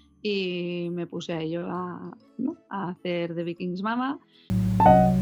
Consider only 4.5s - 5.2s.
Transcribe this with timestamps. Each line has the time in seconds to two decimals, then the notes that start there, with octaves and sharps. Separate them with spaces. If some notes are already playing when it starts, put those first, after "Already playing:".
Already playing: A#1 A2 F#3
4.80 A5
4.86 C2 C3 F#3 D#5 F#5